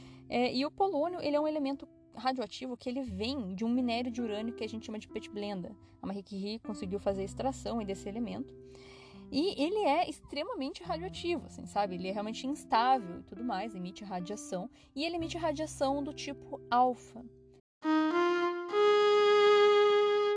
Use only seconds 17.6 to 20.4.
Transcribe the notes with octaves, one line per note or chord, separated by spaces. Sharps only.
D#4
F4
G#4